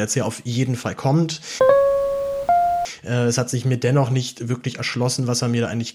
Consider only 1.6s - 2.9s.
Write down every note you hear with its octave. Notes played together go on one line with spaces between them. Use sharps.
C5
C#5
F5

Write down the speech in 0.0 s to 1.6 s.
jetzt ja auf jeden Fall kommt.